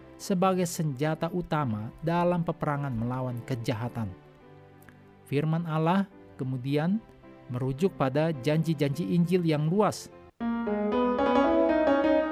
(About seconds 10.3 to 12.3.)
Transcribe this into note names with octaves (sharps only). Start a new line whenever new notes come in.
A#3
G#3
B3
C#4
B3
C#4
E4
D#4
C#4
D#4